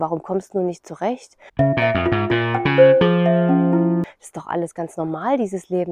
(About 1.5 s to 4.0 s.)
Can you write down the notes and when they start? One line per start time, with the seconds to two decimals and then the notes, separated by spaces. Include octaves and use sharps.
1.59 C#3 E5
1.77 A#2
1.82 E5
1.95 F2
2.06 F4
2.12 G#2
2.30 A#2 F4
2.55 G5
2.65 C#3
2.78 C5
3.01 F3 G#4
3.26 E5
3.49 C#4
3.73 E4